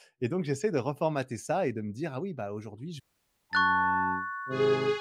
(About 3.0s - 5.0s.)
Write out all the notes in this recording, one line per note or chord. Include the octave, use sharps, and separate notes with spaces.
F#2 A5 C#6 F#6 A6
G#1 C3 G#4